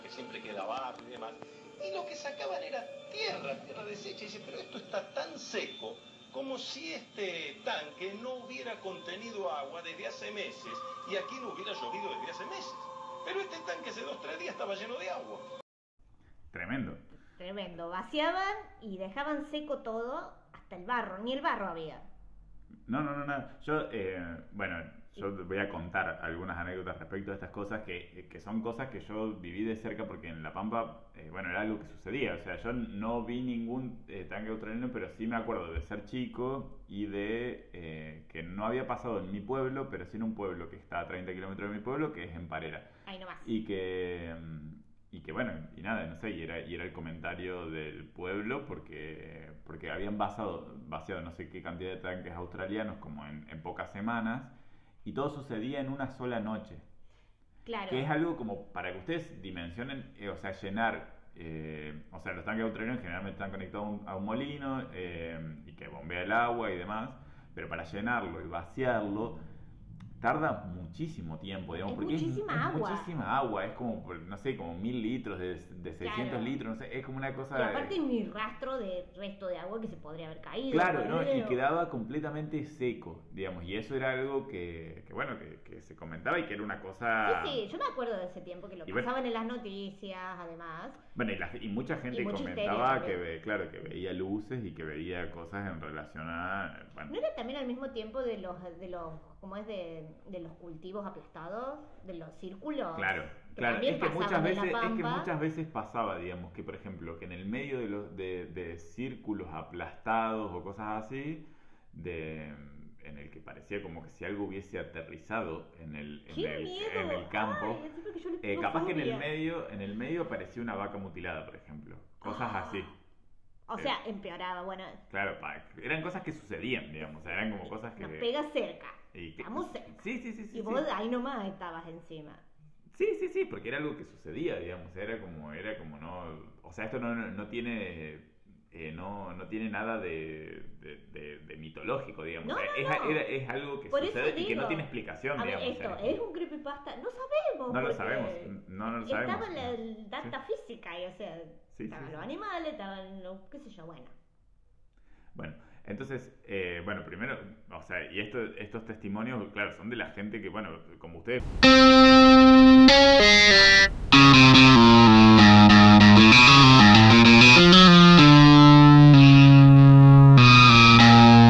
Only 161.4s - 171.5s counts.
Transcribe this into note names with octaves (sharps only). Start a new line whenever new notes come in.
C4
C#4
G#3
G3
C#3
C3
C3
A#2
A2
G#2
G#2
G#2
A2
B2
C#3
C3
G#2
A2
A#2
A#2
B2
F3
F#3
F3
D3
C#3
B2
A#2
A#2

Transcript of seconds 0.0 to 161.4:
que siempre queda abajo y demás, y lo que sacaban era tierra, tierra deshecha, y dice, pero esto está tan seco como si este tanque no hubiera contenido agua desde hace meses y aquí no hubiera llovido desde hace meses. Pero este tanque hace dos o tres días estaba lleno de agua. Tremendo. Tremendo. Vaciaban y dejaban seco todo, hasta el barro. Ni el barro había. No, no, no, nada. Yo, eh, bueno, yo voy a contar algunas anécdotas respecto a estas cosas que, que son cosas que yo viví de cerca porque en La Pampa, eh, bueno, era algo que sucedía. O sea, yo no vi ningún eh, tanque australiano, pero sí me acuerdo de ser chico y de eh, que no había pasado en mi pueblo, pero sí en un pueblo que está a 30 kilómetros de mi pueblo, que es en Parera. Ahí nomás. Y que, mm, y que bueno, y nada, no sé, y era, y era el comentario del pueblo porque, porque habían vaciado, vaciado no sé qué cantidad de tanques australianos como en, en pocas semanas y todo sucedía en una sola noche. Claro. Que es algo como para que ustedes dimensionen, eh, o sea, llenar, eh, o sea, los tanques australianos generalmente están conectados a un, a un molino eh, y que bombea el agua y demás, pero para llenarlo y vaciarlo tarda muchísimo tiempo, digamos, Es porque muchísima es, agua. muchísima agua, es como, no sé, como mil litros de, de 600 Claro. litros, no sé, es como una cosa... Y aparte ni rastro de resto de agua que se podría haber caído. Claro, ¿no? y quedaba completamente seco, digamos, y eso era algo que, que, bueno, que, que se comentaba y que era una cosa... Sí, sí, yo me acuerdo de ese tiempo que lo Y bueno- pasaban en las noticias, además. Bueno, y, la- y mucha gente Y comentaba que, ve, claro, que veía luces y que veía cosas en relación a... Bueno, ¿No era también al mismo tiempo de los, de los, ¿cómo es? De, de los cultivos aplastados, de los círculos. Claro, que claro, es que muchas veces, es que muchas veces pasaba, digamos, que por ejemplo, que en el medio de los de, de círculos aplastados o cosas así, de en el que parecía como que si algo hubiese aterrizado en el, en ¡Qué el, en el campo, Ay, eh, capaz que en el medio, en el medio parecía una vaca mutilada, por ejemplo, cosas Ah. así. O sea, empeoraba, bueno, Claro, eran cosas que sucedían, digamos, o sea, eran como cosas que nos pega cerca. Y que- Estamos cerca. Sí, sí, sí, sí. y sí. vos ahí nomás estabas encima. Sí, sí, sí, porque era algo que sucedía, digamos, era como, era como no, o sea, esto no, no, no tiene, eh, no, no tiene nada de, de, de- de mitológico, digamos, No, O sea, no, es, no. era- es algo que Por sucede y que no tiene explicación, A ver, digamos. o esto, sea, ¿es un creepypasta? No sabemos. No lo sabemos, no, lo y sabemos. estaba la el data física, y, o sea, Sí, estaban sí, los animales, estaban los, qué sé yo, bueno. Bueno, Entonces, eh, bueno, primero, o sea, y esto, estos testimonios, claro, son de la gente que, bueno, como ustedes